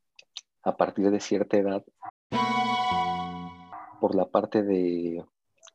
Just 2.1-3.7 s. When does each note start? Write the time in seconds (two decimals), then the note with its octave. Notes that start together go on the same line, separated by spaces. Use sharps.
2.32 B2 A3 A#3 F#5 B5 C#6
2.91 F2